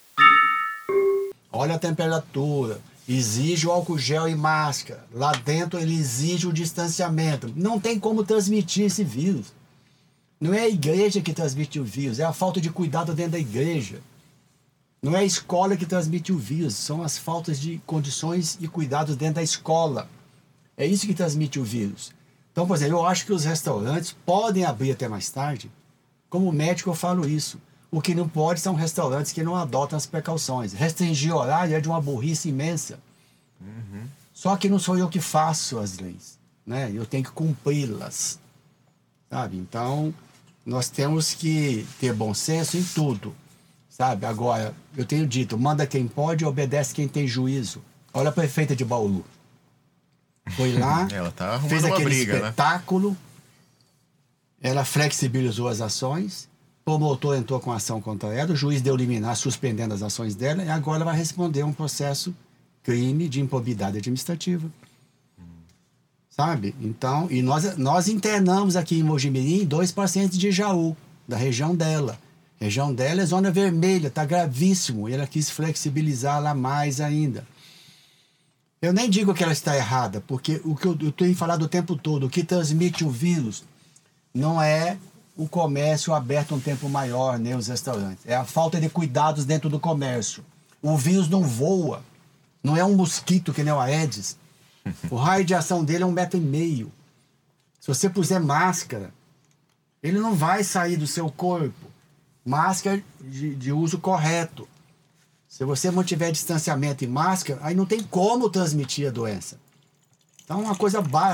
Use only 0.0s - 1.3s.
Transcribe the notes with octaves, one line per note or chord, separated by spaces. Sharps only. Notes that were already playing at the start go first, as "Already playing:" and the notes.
D#6 E6 A6 A#6 C#7 F7
G4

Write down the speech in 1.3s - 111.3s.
olha a temperatura, exige o álcool gel e máscara, lá dentro ele exige o distanciamento, não tem como transmitir esse vírus. Não é a igreja que transmite o vírus, é a falta de cuidado dentro da igreja. Não é a escola que transmite o vírus, são as faltas de condições e cuidados dentro da escola. É isso que transmite o vírus. Então, por exemplo, eu acho que os restaurantes podem abrir até mais tarde. Como médico, eu falo isso. O que não pode são restaurantes que não adotam as precauções. Restringir horário é de uma burrice imensa. Só que não sou eu que faço as leis. Né? Eu tenho que cumpri-las. Sabe? Então, nós temos que ter bom senso em tudo. Sabe? Agora, eu tenho dito, manda quem pode e obedece quem tem juízo. Olha a prefeita de Bauru. Foi lá, Ela tá fez aquele briga, né? espetáculo, ela flexibilizou as ações, promotor entrou com ação contra ela, o juiz deu liminar suspendendo as ações dela e agora vai responder um processo crime de improbidade administrativa. Sabe? Então, e nós, nós internamos aqui em Mojimirim dois pacientes de Jaú, da região dela. A região dela é zona vermelha, tá gravíssimo. E ela quis flexibilizar lá mais ainda. Eu nem digo que ela está errada, porque o que eu, eu tenho falado o tempo todo, o que transmite o vírus não é o comércio aberto um tempo maior, nem os restaurantes. É a falta de cuidados dentro do comércio. O vírus não voa. Não é um mosquito que nem o Aedes. O raio de ação dele é um metro e meio. Se você puser máscara, ele não vai sair do seu corpo. Máscara de, de uso correto. Se você mantiver distanciamento e máscara, aí não tem como transmitir a doença. Então, é uma coisa básica.